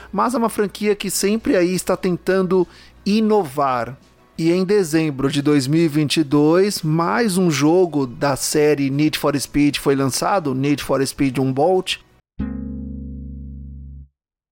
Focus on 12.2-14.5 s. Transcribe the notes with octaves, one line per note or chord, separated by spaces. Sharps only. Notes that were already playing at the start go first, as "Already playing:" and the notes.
C#2 G#3 A#3 C4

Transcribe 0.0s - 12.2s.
Mas é uma franquia que sempre aí está tentando inovar. E em dezembro de 2022, mais um jogo da série Need for Speed foi lançado, Need for Speed Unbolt.